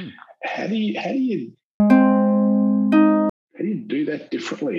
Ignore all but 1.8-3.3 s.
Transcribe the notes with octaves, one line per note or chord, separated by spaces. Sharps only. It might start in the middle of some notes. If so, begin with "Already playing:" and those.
Already playing: G#3
C4
D#4